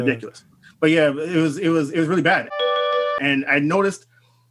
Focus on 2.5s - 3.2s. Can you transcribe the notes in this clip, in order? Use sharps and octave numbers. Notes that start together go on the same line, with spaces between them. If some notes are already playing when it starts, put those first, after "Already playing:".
Already playing: D5 G5
B4
B4
B4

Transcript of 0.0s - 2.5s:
ridiculous. But yeah, it was it was it was really bad.